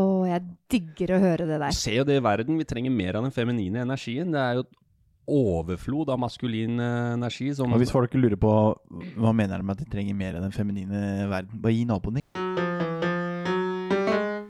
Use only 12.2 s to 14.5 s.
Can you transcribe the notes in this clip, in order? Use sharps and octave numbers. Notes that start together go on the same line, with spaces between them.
F#3
F3
E3
F3
F#3
G3
A3
G#3